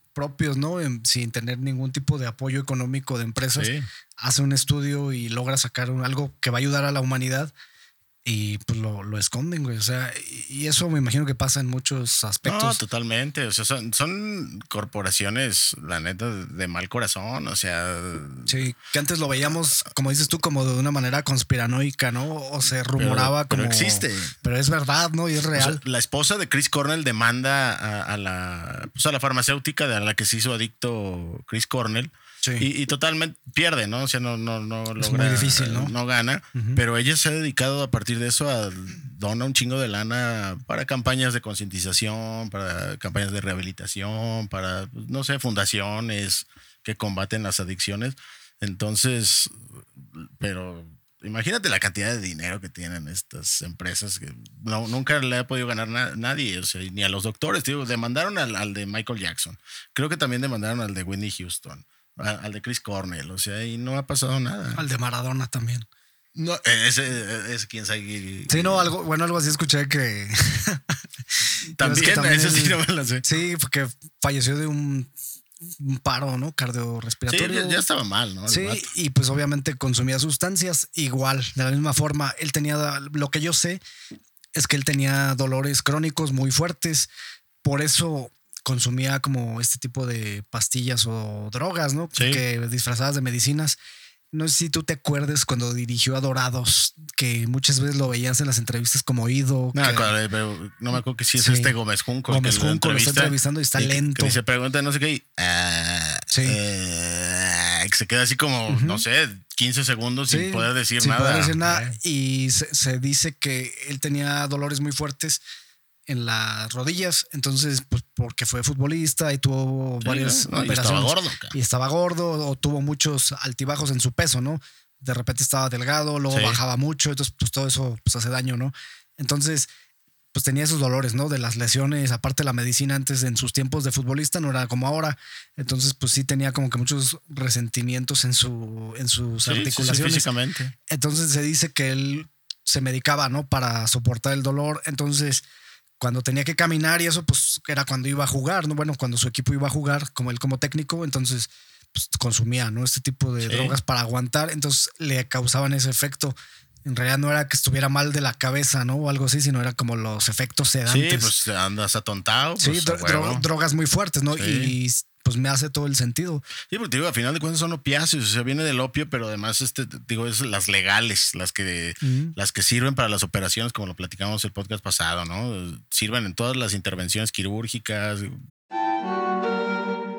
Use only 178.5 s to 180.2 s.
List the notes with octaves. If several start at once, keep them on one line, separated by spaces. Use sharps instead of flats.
E4 G5 A5
G3 A#3 F#4
A#4